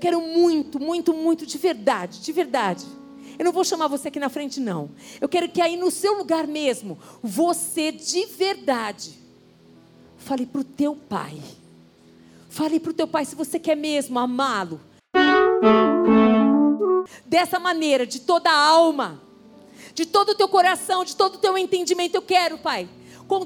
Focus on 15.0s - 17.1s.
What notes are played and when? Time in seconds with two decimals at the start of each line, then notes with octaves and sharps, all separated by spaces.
15.16 D4 F#4
15.31 G#4
15.47 A4
15.62 A3 G#4
15.77 F#4
15.86 D4
15.92 F4
16.07 A3 C#4
16.24 B3
16.38 C#4
16.53 D4
16.80 G#4
16.85 F#4